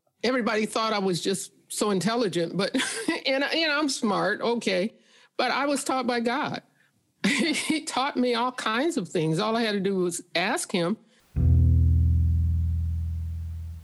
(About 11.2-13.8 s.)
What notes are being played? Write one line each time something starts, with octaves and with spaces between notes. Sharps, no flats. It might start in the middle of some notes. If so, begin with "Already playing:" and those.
B1 E2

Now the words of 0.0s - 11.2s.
everybody thought I was just so intelligent, but, and, know, I'm smart, okay. But I was taught by God. he taught me all kinds of things. All I had to do was ask him.